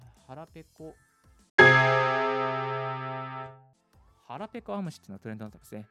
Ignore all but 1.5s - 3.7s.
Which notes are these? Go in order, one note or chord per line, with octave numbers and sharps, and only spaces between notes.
C3 G#4 G#6 C7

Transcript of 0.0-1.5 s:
腹ペコ